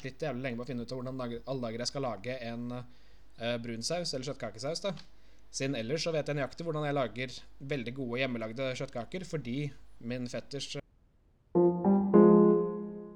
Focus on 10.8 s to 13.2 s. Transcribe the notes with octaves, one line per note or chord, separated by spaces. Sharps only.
F3
G3
F3 G#3